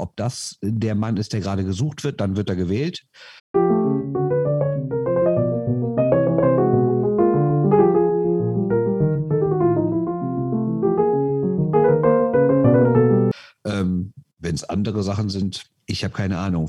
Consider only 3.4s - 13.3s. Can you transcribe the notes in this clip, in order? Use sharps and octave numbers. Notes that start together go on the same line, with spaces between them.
F3 G4
A3
C#3
C#3
D3 F#4
D3 B4
D3 D5
D3 C#5
C3
C3 A#4
F3 C5
C5
F3 D#5
B2 D5
A#3
B2
A#3
C3 D#5
E3 C#5
E3 C#5
C#5
C3 C5
G#3 F#4
B2
G#3
G#3
A#3 F4
D3
D3
G3
G#4
F3 G4
F3 G#4
F3
F3
A#2
G3
A#2 A#4
G3
D#3
D#3
D#3 A4
G4
D#3
F#4
A2 F4
F3 D#4
F3 E4
F3 F4
C3
C3
A3
E3
F3 G4
A#3 G#4
C#3
C#3
F#3
D#3
A#3 G#4
B4
D#3 A#4
A#3 C5
A#3
C#3 B4
C#3 C5
B2 D5
B4
A#3
A#4
B2 A4
G3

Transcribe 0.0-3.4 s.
Ob das der Mann ist, der gerade gesucht wird, dann wird er gewählt.